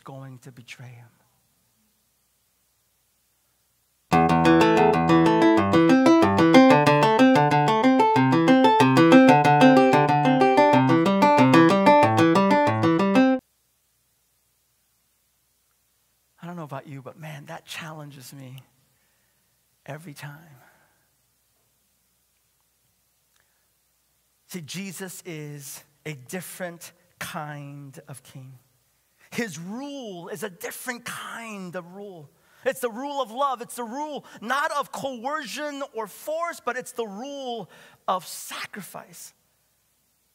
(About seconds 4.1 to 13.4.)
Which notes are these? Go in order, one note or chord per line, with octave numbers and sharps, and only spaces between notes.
E2
E2
E3
A3
E2
E2
E3
A3
E4
G2
E3
C4
E4
G2
E3
C4
D3
D3
A3
C4
D3
D3
A3
C4
A4
C3
E3
C4
A4
C3
E3
C4
D3
D3
C4
G4
D3
D3
C4
G4
D4
C3
E3
G3
D4
C3
E3
G3
D4
A2
E3
G3
D4
A2
E3
G3
C4